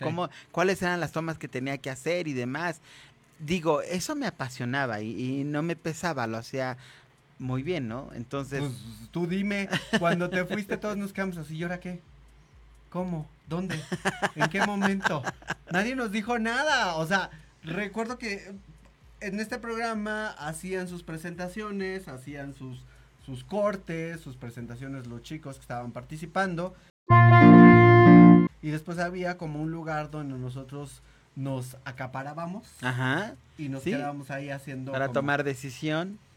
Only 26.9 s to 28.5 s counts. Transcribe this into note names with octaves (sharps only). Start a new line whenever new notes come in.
A#2 F4
F4
F3 A#3 D4
F4
A#2
F3 A#3 D4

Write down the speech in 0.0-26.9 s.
Sí. Cómo, cuáles eran las tomas que tenía que hacer y demás. Digo, eso me apasionaba y, y no me pesaba, lo hacía muy bien, ¿no? Entonces... Pues tú dime, cuando te fuiste todos nos quedamos así, ¿y ahora qué? ¿Cómo? ¿Dónde? ¿En qué momento? Nadie nos dijo nada. O sea, recuerdo que en este programa hacían sus presentaciones, hacían sus, sus cortes, sus presentaciones los chicos que estaban participando.